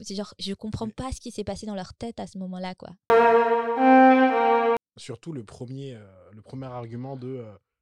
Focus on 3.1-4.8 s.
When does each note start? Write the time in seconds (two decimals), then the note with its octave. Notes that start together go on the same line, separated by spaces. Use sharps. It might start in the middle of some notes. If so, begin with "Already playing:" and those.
Already playing: A#3
3.79 C4
4.32 A#3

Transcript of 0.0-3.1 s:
C'est genre je comprends pas ce qui s'est passé dans leur tête à ce moment là quoi.